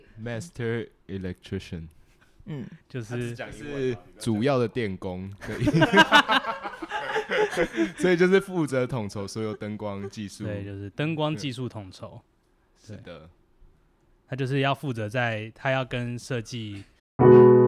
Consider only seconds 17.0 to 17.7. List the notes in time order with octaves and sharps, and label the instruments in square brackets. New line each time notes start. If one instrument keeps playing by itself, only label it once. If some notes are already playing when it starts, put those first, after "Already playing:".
[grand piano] B2 G#3 B3 F#4